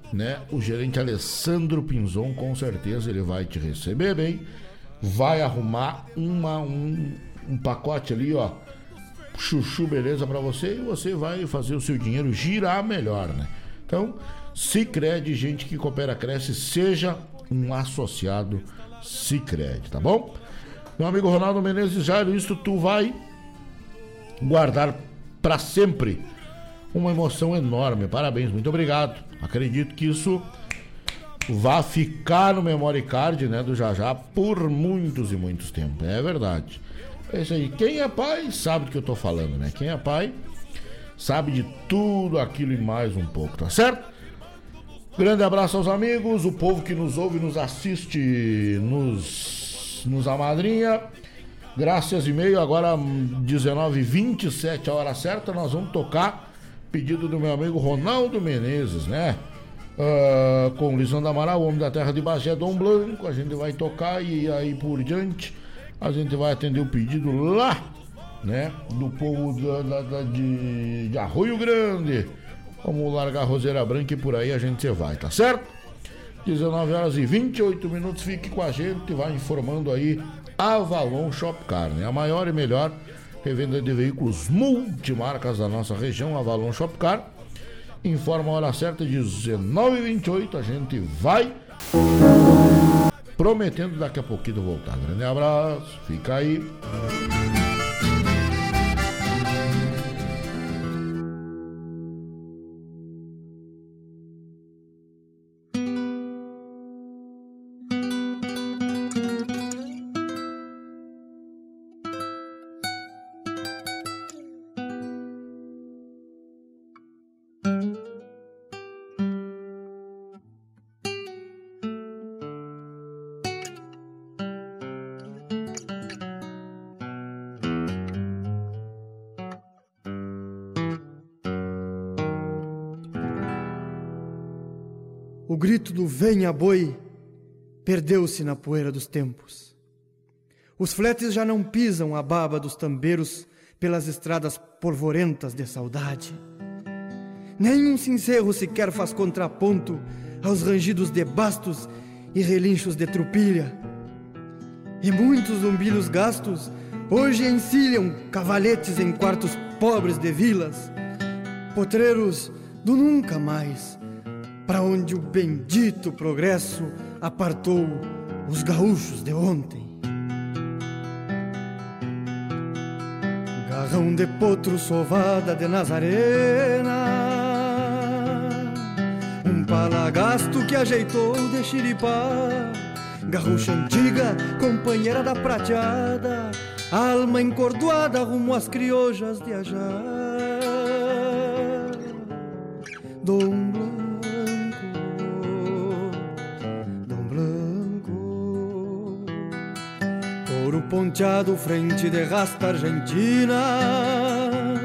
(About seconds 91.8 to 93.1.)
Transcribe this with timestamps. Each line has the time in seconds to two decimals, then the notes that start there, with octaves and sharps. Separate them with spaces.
91.94 E2
92.20 D#3 G#3 C#4
92.46 E2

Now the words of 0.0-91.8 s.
né, o gerente Alessandro Pinzon, com certeza ele vai te receber bem vai arrumar uma, um, um pacote ali, ó, chuchu beleza para você e você vai fazer o seu dinheiro girar melhor, né? Então, Cicred, gente que coopera, cresce, seja um associado Cicred, tá bom? Meu amigo Ronaldo Menezes Jairo, isso tu vai guardar para sempre uma emoção enorme. Parabéns, muito obrigado. Acredito que isso vai ficar no memory card, né, do Jajá por muitos e muitos tempos. É verdade. É isso aí. Quem é pai sabe do que eu tô falando, né? Quem é pai sabe de tudo aquilo e mais um pouco, tá certo? Grande abraço aos amigos, o povo que nos ouve, nos assiste, nos, nos amadrinha. Graças e meio, agora 19h27, a hora certa, nós vamos tocar pedido do meu amigo Ronaldo Menezes, né? uh, com Lisandro Amaral, Homem da Terra de Bagé, Dom Blanco. A gente vai tocar e aí por diante a gente vai atender o pedido lá, né? Do povo da, da, da de, de Arroio Grande. Vamos largar a roseira branca e por aí a gente vai, tá certo? 19 horas e 28 minutos, fique com a gente, vai informando aí Avalon Shopcar, né? A maior e melhor revenda de veículos multimarcas da nossa região, Avalon Shopcar informa a hora certa de 19h28. A gente vai